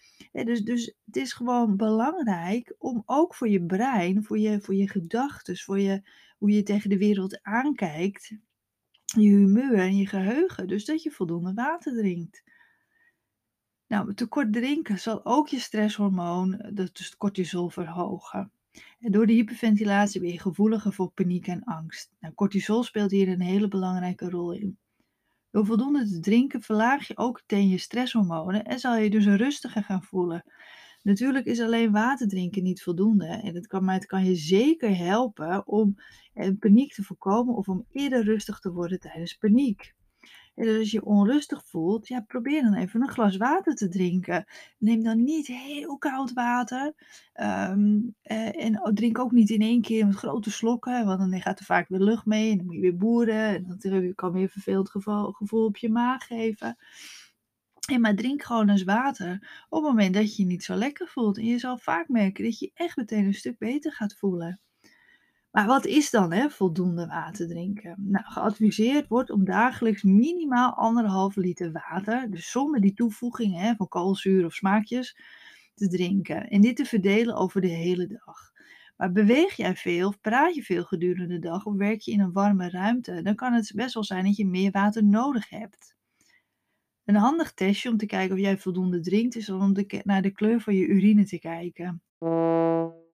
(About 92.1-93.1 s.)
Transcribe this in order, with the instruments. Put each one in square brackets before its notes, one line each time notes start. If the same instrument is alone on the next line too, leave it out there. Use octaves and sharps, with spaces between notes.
[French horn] E3